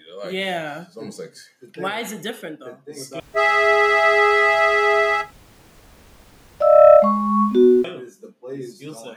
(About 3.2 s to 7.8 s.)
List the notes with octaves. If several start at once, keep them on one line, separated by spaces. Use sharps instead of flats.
G#4 E5
D5 D#5 F5 E6
G#3 C#6
B3 F#4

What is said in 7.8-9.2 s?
about it is the players Skill don't set.